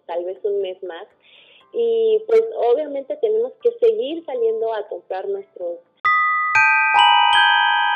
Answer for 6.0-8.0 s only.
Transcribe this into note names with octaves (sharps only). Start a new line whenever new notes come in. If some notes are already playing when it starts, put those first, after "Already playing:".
D#6 B6
A5 G6 D7 D#7
G#5 A#5 B5 F#7
G6 G#6 G7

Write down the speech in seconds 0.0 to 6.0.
Tal vez un mes más. Y pues obviamente tenemos que seguir saliendo a comprar nuestros,